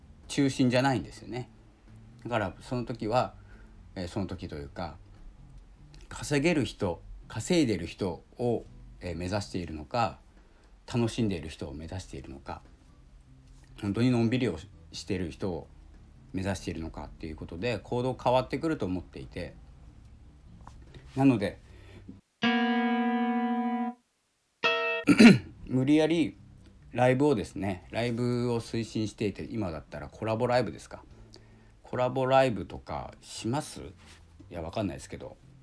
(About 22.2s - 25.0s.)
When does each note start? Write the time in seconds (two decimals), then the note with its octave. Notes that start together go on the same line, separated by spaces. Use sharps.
22.43 A#3 B3
24.64 A#4 E5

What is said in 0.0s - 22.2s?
中心じゃないんですよね。だからその時は、えー、その時というか稼げる人稼いでる人を、え目指しているのか楽しんでいる人を目指しているのか本当にのんびりをしている人を目指しているのかっていうことで行動変わってくると思っていてなので